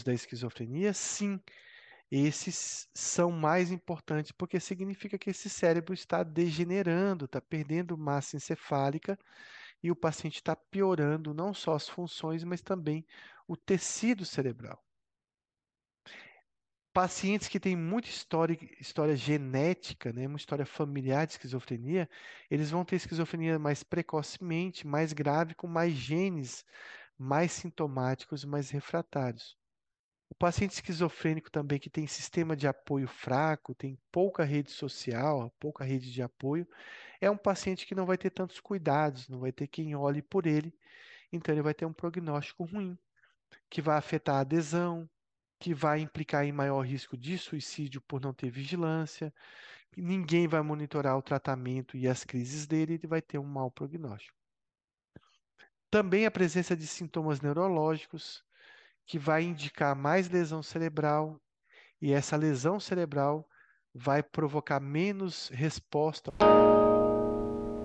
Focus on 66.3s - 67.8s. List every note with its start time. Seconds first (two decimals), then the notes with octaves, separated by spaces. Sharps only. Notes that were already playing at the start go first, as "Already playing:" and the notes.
66.40 A#2 G#3 D#4